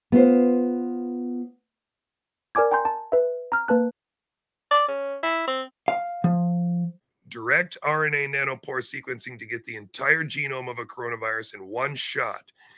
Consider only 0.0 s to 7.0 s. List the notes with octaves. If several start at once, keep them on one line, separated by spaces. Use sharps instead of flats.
B3 F4 C5
A#4 D5 G#5 D6 G#6
G5 G#5 A#5 C6 G6
A5
B4 E5
A#5 F6
A#3 B4 A5 F#6
D5
C#4
E4
C4
F5
F3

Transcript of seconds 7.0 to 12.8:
direct RNA nanopore sequencing to get the entire genome of a coronavirus in one shot.